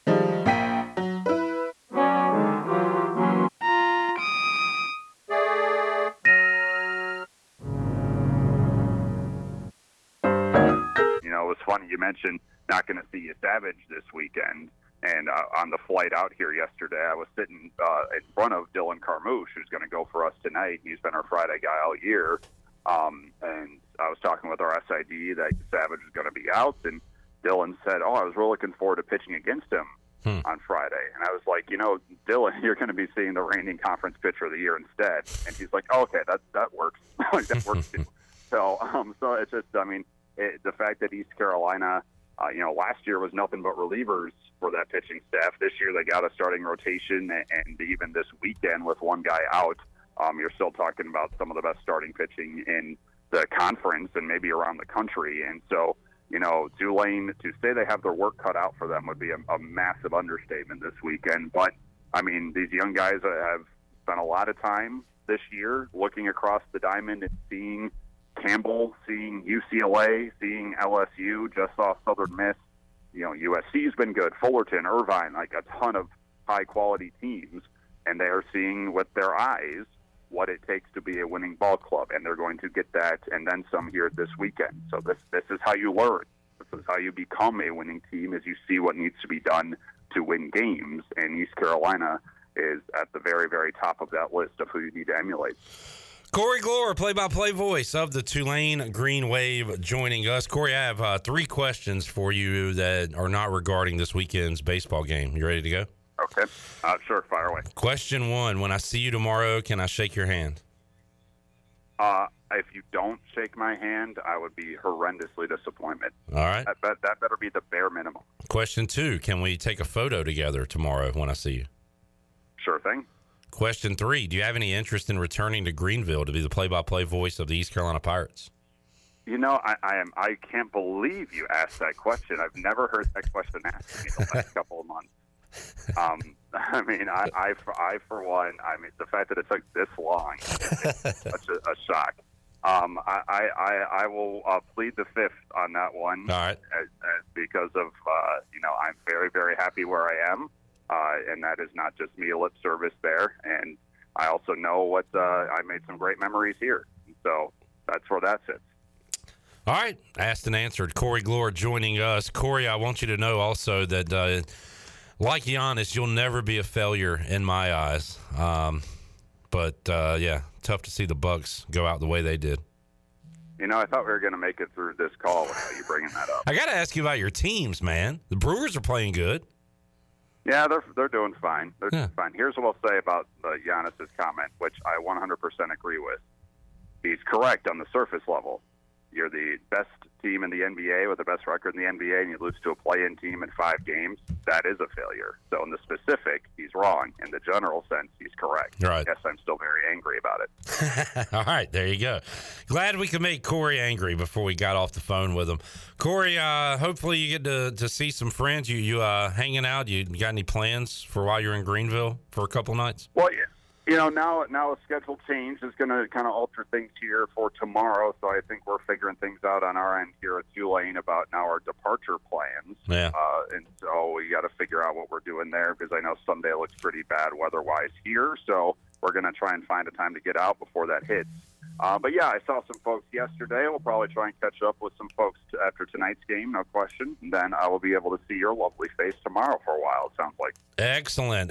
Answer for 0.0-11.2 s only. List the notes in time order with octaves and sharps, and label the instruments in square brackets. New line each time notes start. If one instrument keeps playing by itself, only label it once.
[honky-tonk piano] D#3 F3 G3 G#3
A#1 A#3 G5 B6 D#7
F#3
E4 B4
[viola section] F#3 B3 C#4 D5
D3 D#3 G#3
E3 F#3 F4 G4
E3 F#3 A#3 C#4 C6
[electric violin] F4 A#5
D#6 D7
[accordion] A3 G#4 D5
[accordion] F#3 F6 [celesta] A#6 D#7
[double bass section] G#1 F#2 A#2 C#3
[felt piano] G2 C5
G#1 D2 A#3 D#4 C#5 G#6
D#6
G#4 A#4 E6 G6 A#6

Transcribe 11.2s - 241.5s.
You know, it was funny. You mentioned not going to see you Savage this weekend. And uh, on the flight out here yesterday, I was sitting uh, in front of Dylan Carmouche, who's going to go for us tonight. He's been our Friday guy all year. Um, and I was talking with our SID that Savage is going to be out. And Dylan said, Oh, I was really looking forward to pitching against him Hmm. on Friday. And I was like, You know, Dylan, you're going to be seeing the reigning conference pitcher of the year instead. And he's like, oh, Okay, that, that works. like, that works too. So, um, so it's just, I mean, it, the fact that East Carolina, uh, you know, last year was nothing but relievers for that pitching staff. This year they got a starting rotation, and, even this weekend with one guy out, um, you're still talking about some of the best starting pitching in the conference and maybe around the country. And so, you know, Tulane to say they have their work cut out for them would be a, a massive understatement this weekend. But I mean, these young guys have spent a lot of time this year looking across the diamond and seeing Campbell, seeing UCLA, seeing LSU, just saw Southern Miss. You know, USC's been good, Fullerton, Irvine, like a ton of high quality teams, and they are seeing with their eyes what it takes to be a winning ball club, and they're going to get that and then some here this weekend. So this this is how you learn. This is how you become a winning team, is you see what needs to be done to win games, and East Carolina is at the very, very top of that list of who you need to emulate. Corey Gloor, play-by-play voice of the Tulane Green Wave, joining us. Corey, I have uh, three questions for you that are not regarding this weekend's baseball game. You ready to go? Okay, uh, sure, fire away. Question one: When I see you tomorrow, can I shake your hand? Uh, if you don't shake my hand, I would be horrendously disappointed. All right. That, that, that better be the bare minimum. Question two: Can we take a photo together tomorrow when I see you? Sure thing. Question three: Do you have any interest in returning to Greenville to be the play-by-play voice of the East Carolina Pirates? You know, I, I am. I can't believe you asked that question. I've never heard that question asked in the last couple of months. Um, I mean, I, I, for, I, for one, I mean, the fact that it took this long is such a, a shock. Um, I, I, I, I will uh, plead the fifth on that one. All right. As, as because of uh, you know, I'm very, very happy where I am, uh, and that is not just me lip service there. And I also know what uh, I made some great memories here, so that's where that sits. All right, asked and answered. Corey Gloor joining us. Corey, I want you to know also that, uh, like Giannis, you'll never be a failure in my eyes. Um, but uh, yeah, tough to see the Bucks go out the way they did. You know, I thought we were going to make it through this call without you bringing that up. I got to ask you about your teams, man. The Brewers are playing good. Yeah, they're they're doing fine. They're Yeah. doing fine. Here's what I'll say about uh, Giannis's comment, which I 100% agree with. He's correct on the surface level. You're the best team in the NBA with the best record in the NBA, and you lose to a play-in team in five games. That is a failure. So in the specific, he's wrong. In the general sense, he's correct. Right. Yes, I'm still very angry about it. All right, there you go. Glad we could make Corey angry before we got off the phone with him. Corey, uh, hopefully you get to, to see some friends. You you uh, hanging out? You got any plans for while you're in Greenville for a couple nights? Well, yeah. You know, now now a schedule change is going to kind of alter things here for tomorrow. So I think we're figuring things out on our end here at Tulane about now our departure plans. Yeah. Uh, and so we got to figure out what we're doing there because I know Sunday looks pretty bad weather-wise here. So we're going to try and find a time to get out before that hits. Uh, but yeah, I saw some folks yesterday. We'll probably try and catch up with some folks t- after tonight's game, no question. And then I will be able to see your lovely face tomorrow for a while. It sounds like. Excellent.